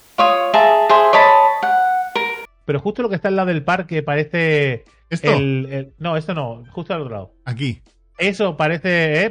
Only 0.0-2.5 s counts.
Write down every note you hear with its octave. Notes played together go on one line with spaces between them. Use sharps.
F4 C#5 D#6
G#4 E5 A5 A#5
G#4 C5 E5
C#5 D#5 A5 B5
F#5
A#4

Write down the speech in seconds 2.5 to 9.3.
Pero justo lo que está al lado del parque parece Esto, el, el- no, esto no, justo al otro lado. aquí. Eso parece, ¿eh?